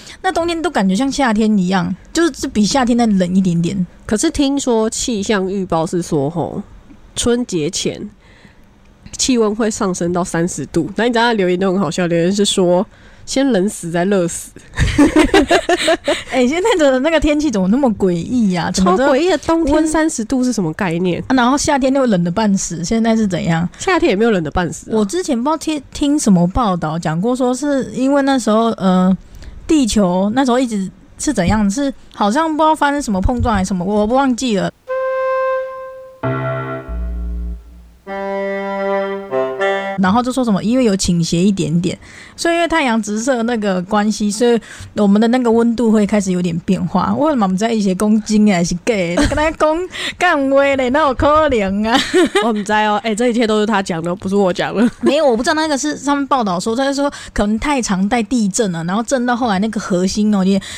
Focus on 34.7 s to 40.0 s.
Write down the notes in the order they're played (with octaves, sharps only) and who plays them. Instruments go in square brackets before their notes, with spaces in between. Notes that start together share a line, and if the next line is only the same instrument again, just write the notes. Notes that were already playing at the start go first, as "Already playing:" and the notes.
[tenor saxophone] C5
[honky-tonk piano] C2
[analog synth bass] A#1
[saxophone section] G3
C3
G3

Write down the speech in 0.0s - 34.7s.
那冬天都感觉像夏天一样，就是比夏天再冷一点点。可是听说气象预报是说吼，春节前。气温会上升到三十度，那你知道留言都很好笑，留言是说先冷死再热死。哎，现在的那个天气怎么那么诡异呀？超诡异的，冬天三十度是什么概念？然后夏天又冷的半死，现在是怎样？夏天也没有冷的半死。我之前不知道听听什么报道讲过，说是因为那时候呃，地球那时候一直。是怎样？是好像不知道发生什么碰撞还是什么，我不忘记了。